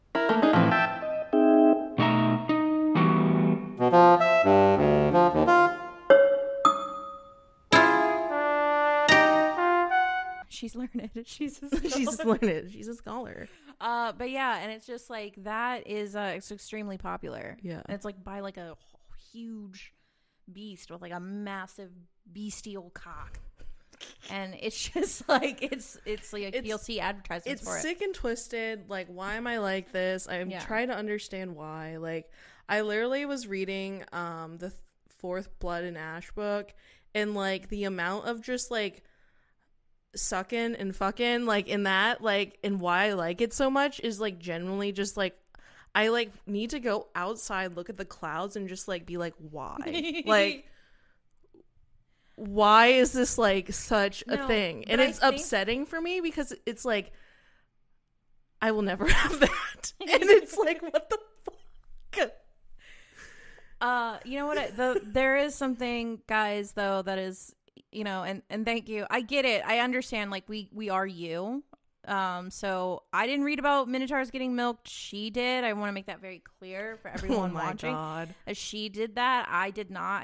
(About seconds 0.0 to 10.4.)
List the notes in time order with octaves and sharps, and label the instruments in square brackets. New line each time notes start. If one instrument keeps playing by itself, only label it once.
[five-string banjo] E4 [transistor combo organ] A#4
[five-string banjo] A3 A#3
[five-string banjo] D4 D#4 [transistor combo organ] G#4
[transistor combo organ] A2 E3 [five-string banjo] F3 C4
[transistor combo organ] E5 G5 A5
[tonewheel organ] D#5
C4 D#4 G#4 E5 G5
[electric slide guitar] B2 A3 D#4 E4 E5 A#5
D#4
E3 G3 A3 B3 F#4
[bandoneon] B2
F3
E5
G2
D2
F3
D#2
F4
[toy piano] C#5
D#6
[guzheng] E4 F4 [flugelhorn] G#4
[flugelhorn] D4
[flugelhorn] D#4 [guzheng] G4 A#5
[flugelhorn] F4
F#5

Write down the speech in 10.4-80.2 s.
She's learned it. She's a She's learned. She's a scholar. uh, but yeah, and it's just like that is uh, it's extremely popular. Yeah. and it's like by like a huge beast with like a massive bestial cock, and it's just like it's it's like It's- you'll see advertisements It's for it. sick and twisted. Like, why am I like this? I'm Yeah. trying to understand why. Like, I literally was reading um the th- fourth Blood and Ash book, and like the amount of just like sucking and fucking like in that like and why I like it so much is like generally just like I like need to go outside, look at the clouds, and just like be like, why? like, why is this like such a thing? And it's think- upsetting for me because it's like, I will never have that. and it's like, what the fuck? Uh, you know what? I, the there is something, guys, though, that is, you know, and and thank you. I get it. I understand. Like we we are you. Um, so I didn't read about minotaurs getting milked. She did. I want to make that very clear for everyone oh my watching. god. As she did that, I did not.